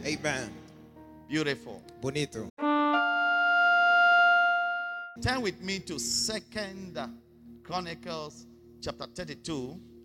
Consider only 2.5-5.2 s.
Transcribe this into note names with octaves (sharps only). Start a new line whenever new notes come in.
D4
F5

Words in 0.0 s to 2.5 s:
Amen. Beautiful. Bonito.